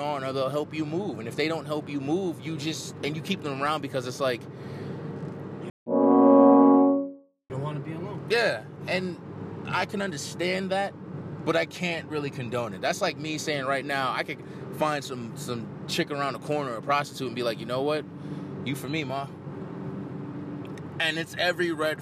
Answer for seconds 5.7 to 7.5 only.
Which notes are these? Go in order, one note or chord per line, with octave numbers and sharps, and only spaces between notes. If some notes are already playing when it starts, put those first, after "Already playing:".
B2 F#3 A#3 C#4